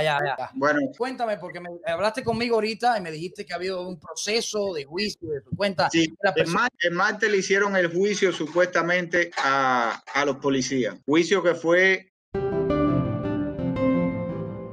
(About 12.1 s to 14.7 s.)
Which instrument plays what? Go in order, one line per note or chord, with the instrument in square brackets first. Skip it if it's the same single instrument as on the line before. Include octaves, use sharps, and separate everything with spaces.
[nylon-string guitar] C3 G3 G4
E3 G3 C4 E4
D2 D4 D5
C3 F3 C4 E4
A2
G3 D4
D2
C3 F3 C4
A2 C4 C5
F3 C4
A2
E3 G3
A2